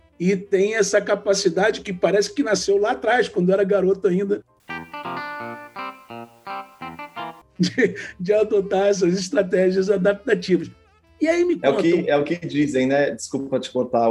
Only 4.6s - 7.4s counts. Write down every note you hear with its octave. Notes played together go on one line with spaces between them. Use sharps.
E2 G4
D4
C3 F3 A#3
D4
A#2
G3 C4
A#2
G3 C4
E2 C4
D4
E3 A#3 F4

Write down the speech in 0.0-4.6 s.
e tem essa capacidade que parece que nasceu lá atrás, quando era garoto ainda,